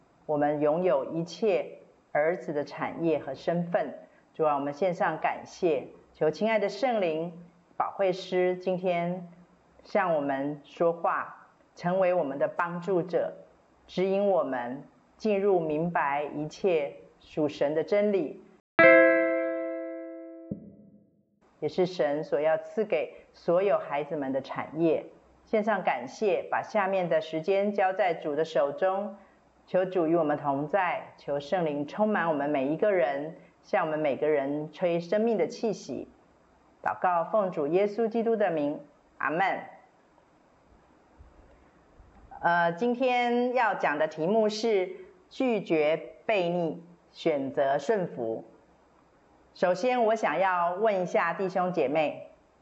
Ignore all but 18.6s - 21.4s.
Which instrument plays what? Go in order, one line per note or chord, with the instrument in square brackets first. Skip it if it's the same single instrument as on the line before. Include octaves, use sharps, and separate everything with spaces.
[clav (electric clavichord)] E4 C5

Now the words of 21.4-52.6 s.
也是神所要赐给所有孩子们的产业。献上感谢，把下面的时间交在主的手中，求主与我们同在，求圣灵充满我们每一个人，向我们每个人吹生命的气息。祷告，奉主耶稣基督的名，阿门。呃，今天要讲的题目是拒绝悖逆，选择顺服。首先，我想要问一下弟兄姐妹，